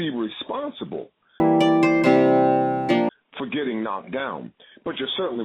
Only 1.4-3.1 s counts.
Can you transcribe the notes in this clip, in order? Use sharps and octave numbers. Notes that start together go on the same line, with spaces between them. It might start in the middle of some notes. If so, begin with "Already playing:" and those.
Already playing: E3 G3 A#3 E4
D5
C5
C3 G3 C4 C5
F3 A#3 D4